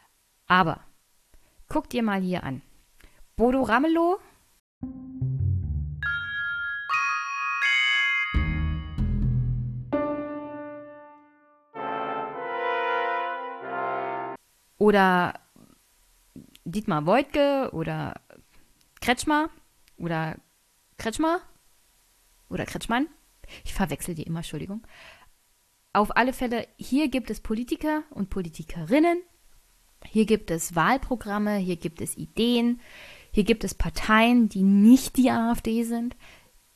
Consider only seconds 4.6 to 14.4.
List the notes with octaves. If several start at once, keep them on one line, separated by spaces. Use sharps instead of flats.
C4
C3
F#2
D2
F6 G#6
C#6 D#6 A#6 D#7
G#6 C7 C#7 F#7
D#2 D#3
E1
B2
D4
A1 D2 C#3 F3 C4 A4
C4 F4 A#4 B4
C2 C3 F4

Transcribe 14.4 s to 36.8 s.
oder Dietmar Woidke oder Kretschmer oder Kretschmer oder Kretschmann. Ich verwechsel die immer, Entschuldigung. Auf alle Fälle, hier gibt es Politiker und Politikerinnen, hier gibt es Wahlprogramme, hier gibt es Ideen, hier gibt es Parteien, die nicht die AfD sind,